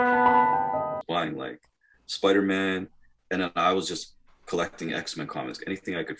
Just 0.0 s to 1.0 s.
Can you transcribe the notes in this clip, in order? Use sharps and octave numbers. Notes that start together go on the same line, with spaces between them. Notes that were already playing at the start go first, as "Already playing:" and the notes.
Already playing: B3 B5
A5
B5
A5
G5
D#5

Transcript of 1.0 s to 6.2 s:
buying like Spider Man, and then I was just collecting X Men comics, anything I could